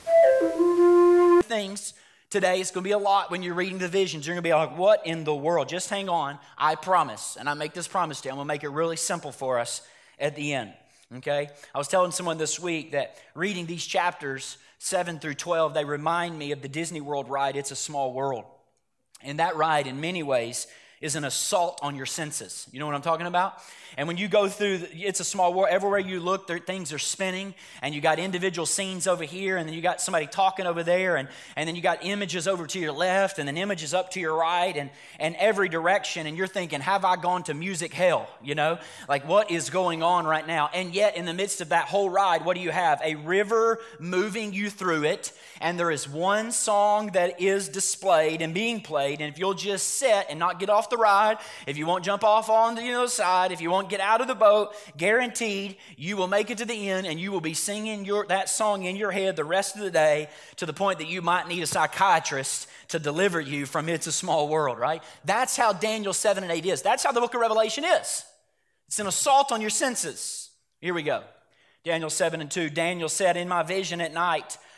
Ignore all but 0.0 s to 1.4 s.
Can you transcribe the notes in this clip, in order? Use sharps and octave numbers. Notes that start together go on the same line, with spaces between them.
E5
C5
E4
F4
F4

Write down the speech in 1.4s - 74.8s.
things today. It's going to be a lot when you're reading the visions. You're going to be like, what in the world? Just hang on. I promise. And I make this promise to you. I'm going to make it really simple for us at the end. Okay? I was telling someone this week that reading these chapters, 7 through 12, they remind me of the Disney World ride, It's a Small World. And that ride, in many ways, is an assault on your senses. You know what I'm talking about? And when you go through, it's a small world. Everywhere you look, there, things are spinning, and you got individual scenes over here, and then you got somebody talking over there, and, and then you got images over to your left, and then images up to your right, and, and every direction. And you're thinking, have I gone to music hell? You know, like what is going on right now? And yet, in the midst of that whole ride, what do you have? A river moving you through it, and there is one song that is displayed and being played. And if you'll just sit and not get off the ride, if you won't jump off on the other side, if you won't get out of the boat, guaranteed you will make it to the end and you will be singing your, that song in your head the rest of the day to the point that you might need a psychiatrist to deliver you from It's a Small World, right? That's how Daniel 7 and 8 is. That's how the book of Revelation is. It's an assault on your senses. Here we go. Daniel 7 and 2. Daniel said, In my vision at night,